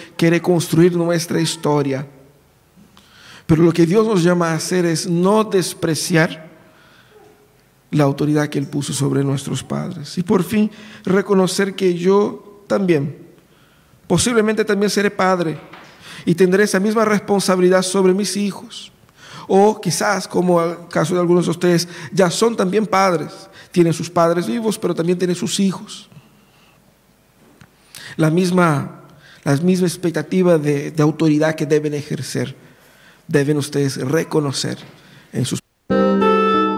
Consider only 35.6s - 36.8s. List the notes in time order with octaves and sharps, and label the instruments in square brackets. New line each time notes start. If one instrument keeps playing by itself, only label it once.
[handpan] G3 D#4 A#4 [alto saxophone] C4
[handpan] F#4 [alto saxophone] A4
[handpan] D#4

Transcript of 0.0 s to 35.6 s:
quiere construir nuestra historia. Pero lo que Dios nos llama a hacer es no despreciar la autoridad que Él puso sobre nuestros padres. Y por fin reconocer que yo también, posiblemente también seré padre y tendré esa misma responsabilidad sobre mis hijos. O quizás, como el caso de algunos de ustedes, ya son también padres. Tienen sus padres vivos, pero también tienen sus hijos. La misma, la misma expectativa de, de autoridad que deben ejercer, deben ustedes reconocer en sus